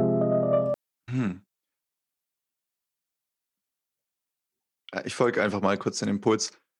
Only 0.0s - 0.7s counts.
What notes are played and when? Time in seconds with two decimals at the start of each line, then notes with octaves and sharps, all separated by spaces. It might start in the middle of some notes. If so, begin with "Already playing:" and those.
Already playing: C3 F3 G#3 E5
0.21 D#5
0.32 D#5
0.43 D5
0.53 D5